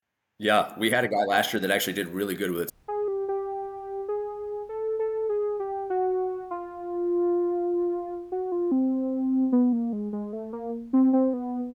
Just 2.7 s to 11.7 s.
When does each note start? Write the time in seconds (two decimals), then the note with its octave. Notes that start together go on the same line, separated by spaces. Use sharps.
2.88 G#4
3.08 G4
3.29 G4
4.09 G#4
4.69 A4
4.99 A4
5.29 G#4
5.60 G4
5.90 F#4
6.51 F4
8.32 F#4
8.52 F4
8.72 C4
9.52 B3
9.73 A#3
9.93 G#3
10.13 G#3
10.33 A3
10.53 A#3
10.93 C4
11.13 C4
11.33 B3